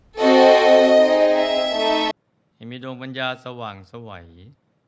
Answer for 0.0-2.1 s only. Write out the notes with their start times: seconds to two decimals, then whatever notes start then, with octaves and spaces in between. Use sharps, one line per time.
0.20 C4 F#4 A4 D#5
0.96 C4 D#4 G#4
1.34 E5
1.73 A3 D#4 A4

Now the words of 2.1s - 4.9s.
มีดวงปัญญาสว่างสวัย